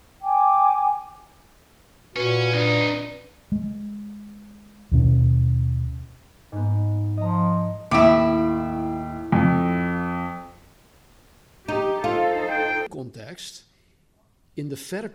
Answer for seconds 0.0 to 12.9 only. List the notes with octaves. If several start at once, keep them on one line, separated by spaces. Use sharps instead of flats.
G5 G#5 D6
A#2 C#4 F#4 B4
F#2 D4 D#4
G#3
D#2 B2 C#4
G#2 B3
F3 D#5 A#5
D#2 A2 E4 D6 D7
F2
D#4 G4
D#4 F4 A4 C5
G5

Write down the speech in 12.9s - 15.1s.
context, in de verre